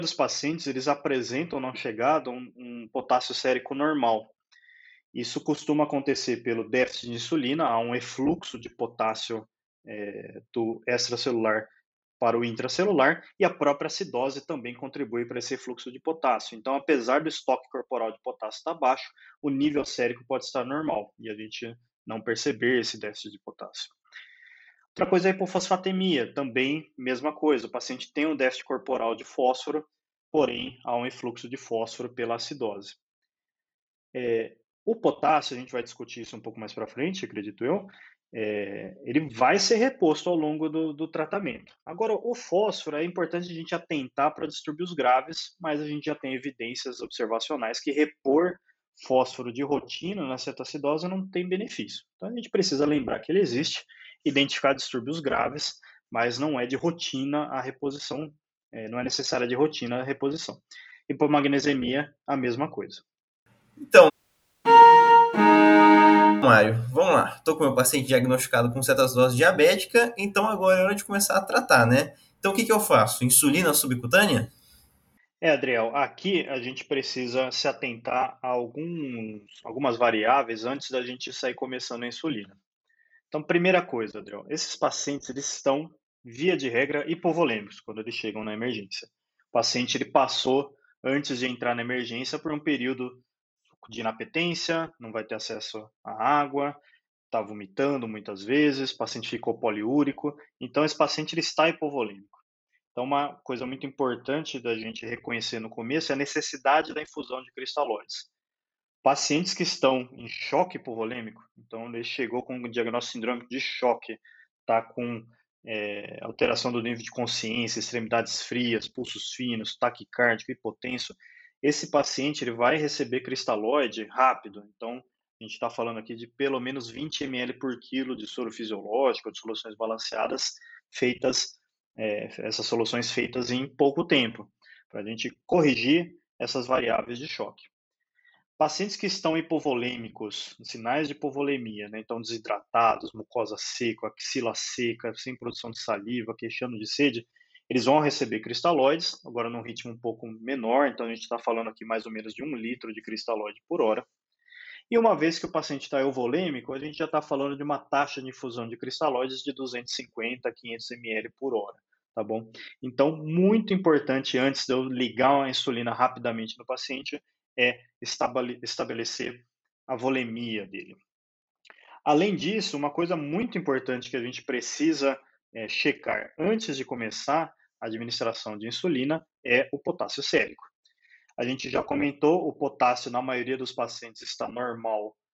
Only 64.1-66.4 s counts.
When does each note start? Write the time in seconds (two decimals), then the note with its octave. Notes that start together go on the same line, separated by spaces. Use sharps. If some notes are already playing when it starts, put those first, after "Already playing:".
64.66 A#4
65.35 G#3 D#4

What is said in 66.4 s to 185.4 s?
Mário, vamos lá. Estou com meu paciente diagnosticado com cetoacidose diabética, então agora é hora de começar a tratar, né? Então, o que, que eu faço? Insulina subcutânea? É, Adriel, aqui a gente precisa se atentar a alguns, algumas variáveis antes da gente sair começando a insulina. Então, primeira coisa, Adriel, esses pacientes eles estão, via de regra, hipovolêmicos quando eles chegam na emergência. O paciente ele passou antes de entrar na emergência por um período de inapetência, não vai ter acesso à água, está vomitando muitas vezes, o paciente ficou poliúrico, então esse paciente ele está hipovolêmico. Então, uma coisa muito importante da gente reconhecer no começo é a necessidade da infusão de cristalóides. Pacientes que estão em choque hipovolêmico, então ele chegou com um diagnóstico sindrômico de choque, está com é, alteração do nível de consciência, extremidades frias, pulsos finos, taquicárdico, hipotenso, esse paciente ele vai receber cristalóide rápido. Então, a gente está falando aqui de pelo menos 20 ml por quilo de soro fisiológico, de soluções balanceadas, feitas, é, essas soluções feitas em pouco tempo, para a gente corrigir essas variáveis de choque. Pacientes que estão hipovolêmicos, sinais de hipovolemia, né? então desidratados, mucosa seca, axila seca, sem produção de saliva, queixando de sede, eles vão receber cristalóides, agora num ritmo um pouco menor, então a gente está falando aqui mais ou menos de um litro de cristalóide por hora. E uma vez que o paciente está euvolêmico, a gente já está falando de uma taxa de infusão de cristalóides de 250 a 500 ml por hora, tá bom? Então, muito importante antes de eu ligar a insulina rapidamente no paciente, é estabelecer a volemia dele. Além disso, uma coisa muito importante que a gente precisa é, checar antes de começar administração de insulina é o potássio sérico. A gente já comentou, o potássio na maioria dos pacientes está normal